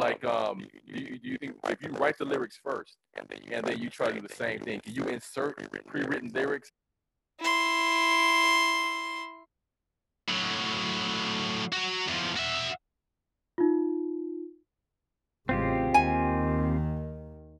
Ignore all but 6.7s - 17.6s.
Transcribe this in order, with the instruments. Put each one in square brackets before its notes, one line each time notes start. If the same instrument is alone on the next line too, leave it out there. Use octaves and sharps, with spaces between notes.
[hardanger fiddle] E4 C6
[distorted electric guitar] A2 F#3
F#3 F#4
E2 F3
F#4 E5
[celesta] D#4 F4
[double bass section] A1 C#3 G#3 [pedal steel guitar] C4 F4 G4
[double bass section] D#2 D#3 [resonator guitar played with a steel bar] G#5